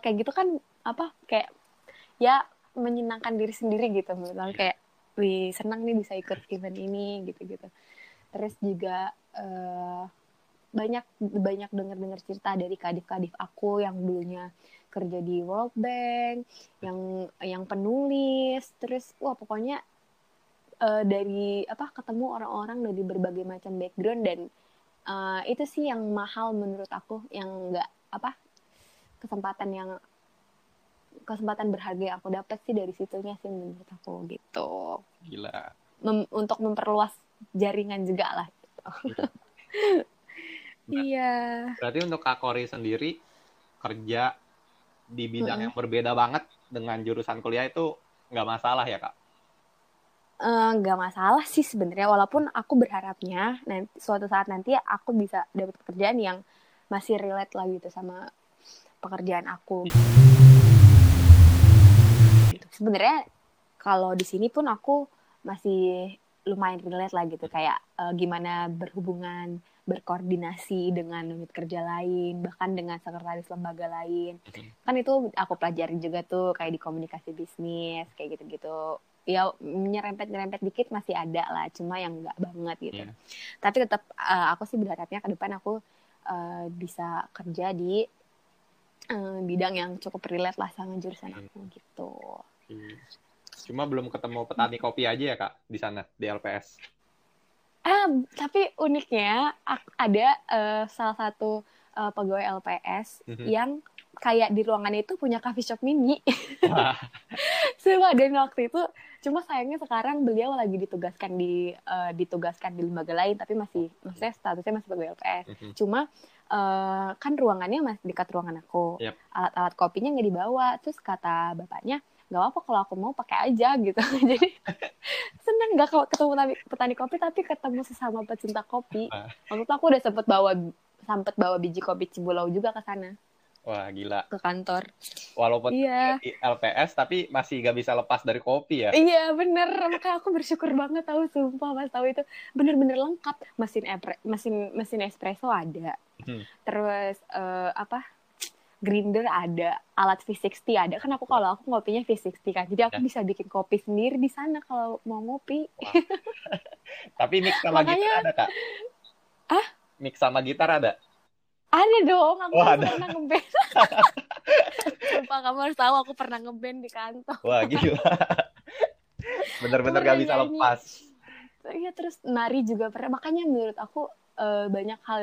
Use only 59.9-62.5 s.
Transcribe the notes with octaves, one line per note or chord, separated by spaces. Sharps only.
A#2
C3
C3
A2
G2
F2
F2
E2
E2
F2
A2
G2
A#2
A2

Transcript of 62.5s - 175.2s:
gitu. Sebenarnya kalau di sini pun aku masih lumayan relate lah gitu. Kayak eh, gimana berhubungan berkoordinasi dengan unit kerja lain bahkan dengan sekretaris lembaga lain. Kan itu aku pelajari juga tuh kayak di komunikasi bisnis kayak gitu-gitu. Ya nyerempet nyerempet dikit masih ada lah cuma yang nggak banget gitu. Iya. tapi tetap eh, aku sih berharapnya ke depan aku eh, bisa kerja di eh, bidang yang cukup relate lah sama jurusan Hmm. aku gitu cuma belum ketemu petani kopi aja ya kak di sana di LPS ah tapi uniknya ada eh, salah satu eh, pegawai LPS Mhm. yang kayak di ruangannya itu punya coffee shop mini Sumpah, dan waktu itu cuma sayangnya sekarang beliau lagi ditugaskan di eh, ditugaskan di lembaga lain tapi masih maksudnya statusnya masih sebagai LPS. Mhm. Cuma eh, kan ruangannya masih dekat ruangan aku. Yap. Alat-alat kopinya nggak dibawa. Terus kata bapaknya nggak apa kalau aku mau pakai aja gitu. Jadi seneng nggak kalau ketemu petani, kopi tapi ketemu sesama pecinta kopi. Ah. Waktu itu aku udah sempet bawa sempet bawa biji kopi Cibulau juga ke sana wah gila ke kantor. walaupun Iya. di LPS tapi masih gak bisa lepas dari kopi ya Iya bener, makanya aku bersyukur banget tahu sumpah pas tahu itu bener-bener lengkap mesin epre, mesin mesin espresso ada, Hmm. terus eh, apa grinder ada, alat V60 ada kan aku kalau aku ngopinya V60 kan, jadi aku Ya. bisa bikin kopi sendiri di sana kalau mau ngopi. tapi mix sama Makanya- gitar ada kak Ah? mix sama gitar ada Ada dong, aku Wah, ada. pernah ngeband. Sumpah kamu harus tahu aku pernah ngeband di kantor. wah gila bener-bener gak bisa nyanyi. lepas Iya terus nari juga pernah. Makanya menurut aku eh, banyak hal